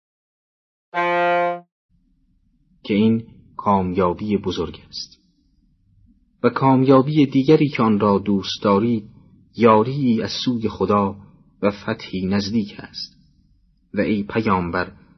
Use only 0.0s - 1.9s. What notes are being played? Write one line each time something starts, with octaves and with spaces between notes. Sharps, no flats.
F3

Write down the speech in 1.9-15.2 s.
که این کامیابی بزرگ است. و کامیابی دیگری که آن را دوست دارید یاری از سوی خدا و فتحی نزدیک است. و ای پیامبر